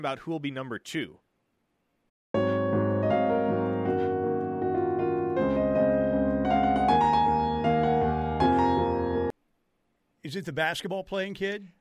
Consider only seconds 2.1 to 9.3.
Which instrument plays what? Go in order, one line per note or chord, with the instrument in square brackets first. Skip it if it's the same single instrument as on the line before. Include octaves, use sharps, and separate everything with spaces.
[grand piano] G#2 F#3 C4 C#5
G#2 F#3 C4
D#5
G#2 F#3 C4 F5
A#4
G#2 F#3 C4
F#2 D#3 A#3 F#4
F#2 D#3 A#3
F#2 D#3 A#3 F#4
F4
F#2 D#3 A#3 F4
C#2 C#3 G#3 C4 C5
D#5
C#2 C#3 G#3 C4 D#5
C#2 C#3 G#3 C4
F#5
C#2 C#3 G#3 C4 F5
F#5
F#5
D#2 D#3 A#3 G#5
A#5
G#5
D#2 D#3 A#3
D#2 D#3 A#3 F5
F#5
D#2 D#3 A#3
F2 C3 F3 A#3 G#5
A#5
F2 C3 F3 A#3
A#3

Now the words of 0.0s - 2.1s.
about who will be number two.